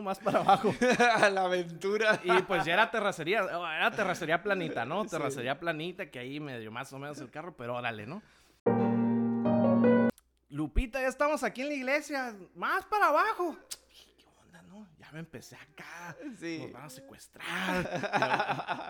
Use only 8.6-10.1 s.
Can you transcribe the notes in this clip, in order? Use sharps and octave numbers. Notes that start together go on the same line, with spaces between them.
A#2 G3 A#4
A#2 G3 D#5
C#5
B4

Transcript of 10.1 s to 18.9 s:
Lupita, ya estamos aquí en la iglesia, más para abajo. ¿Qué onda, no? Ya me empecé acá. Sí. Nos van a secuestrar.